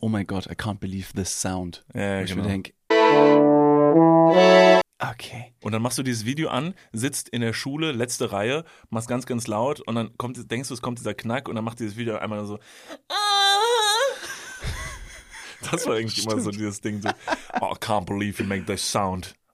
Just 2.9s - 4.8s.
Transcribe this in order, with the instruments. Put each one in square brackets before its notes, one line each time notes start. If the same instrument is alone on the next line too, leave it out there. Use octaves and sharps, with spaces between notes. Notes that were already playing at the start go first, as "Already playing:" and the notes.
Already playing: [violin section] A3 E4 B4
[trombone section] D3
E3
[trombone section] F#3 [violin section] E4 A4 C#5 E5 A5